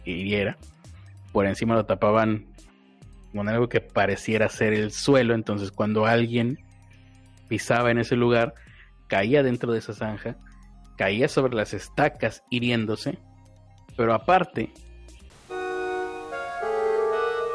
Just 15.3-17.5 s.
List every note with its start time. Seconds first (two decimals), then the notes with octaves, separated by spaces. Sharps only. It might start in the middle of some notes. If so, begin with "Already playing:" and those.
15.50 D#3 F#4 D#6
16.32 C#5 F5
16.61 A3 G4 G#4
16.94 A#4 D6
17.12 D#5 E5 F#5